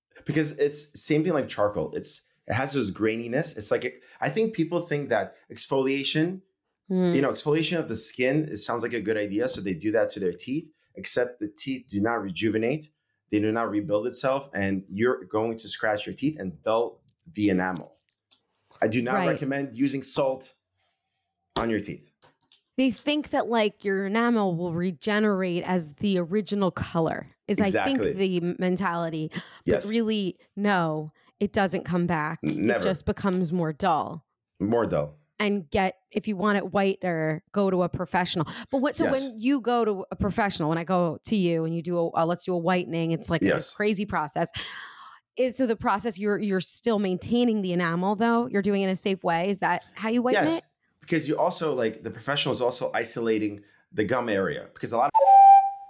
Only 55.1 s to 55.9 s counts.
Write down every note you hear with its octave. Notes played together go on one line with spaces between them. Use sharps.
A5
C#5
G5